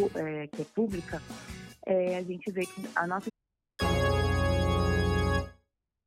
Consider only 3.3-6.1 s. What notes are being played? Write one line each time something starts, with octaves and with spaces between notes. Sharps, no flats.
B1 F2 G#4 C#5 G#6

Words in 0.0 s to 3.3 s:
é, que é pública, é, a gente vê que a nossa